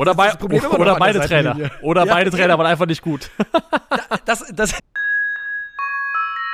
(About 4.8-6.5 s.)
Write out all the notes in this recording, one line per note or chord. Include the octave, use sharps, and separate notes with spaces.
G#6
G#6
C#6
E6
A#6